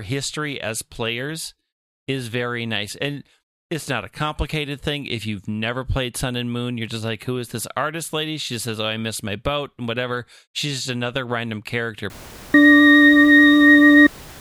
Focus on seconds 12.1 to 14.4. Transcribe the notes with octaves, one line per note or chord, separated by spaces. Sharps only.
D4 A#6